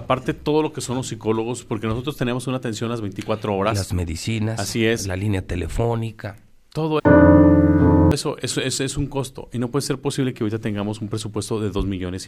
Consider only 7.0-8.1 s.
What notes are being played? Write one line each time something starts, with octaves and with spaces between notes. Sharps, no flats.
F2 D#3 D4
F2 D#3